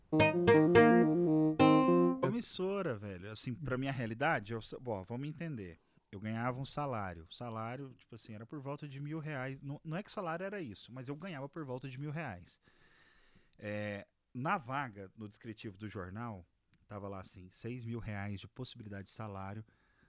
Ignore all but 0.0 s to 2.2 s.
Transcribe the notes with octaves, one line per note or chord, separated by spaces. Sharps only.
D#3
D#4
F3
A#3
D#3
F3
D#3 A#3
F3
D#3
F3
D#3
D#3 C4
F3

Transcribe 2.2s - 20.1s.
promissora, velho. Assim, pra minha realidade, eu, bom, vamos entender. Eu ganhava um salário. Salário, tipo assim, era por volta de mil reais. Não, não é que salário era isso, mas eu ganhava por volta de mil reais. É, na vaga, no descritivo do jornal, tava lá assim, seis mil reais de possibilidade de salário.